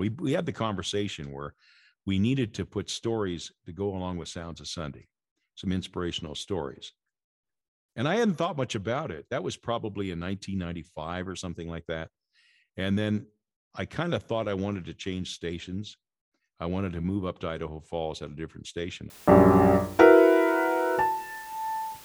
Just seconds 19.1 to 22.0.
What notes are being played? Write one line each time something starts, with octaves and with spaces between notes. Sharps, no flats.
A#1 F#2 G3
E4 F#4 A#4 B4
A5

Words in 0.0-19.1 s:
We, we had the conversation where we needed to put stories to go along with Sounds of Sunday, some inspirational stories. And I hadn't thought much about it. That was probably in 1995 or something like that. And then I kind of thought I wanted to change stations. I wanted to move up to Idaho Falls at a different station.